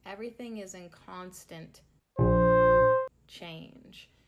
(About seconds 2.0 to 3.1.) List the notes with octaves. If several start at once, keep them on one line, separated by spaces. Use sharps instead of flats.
A#1 C5